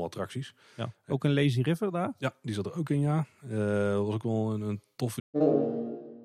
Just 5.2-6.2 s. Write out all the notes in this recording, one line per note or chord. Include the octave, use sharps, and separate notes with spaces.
D3
D#3
C#3
A#2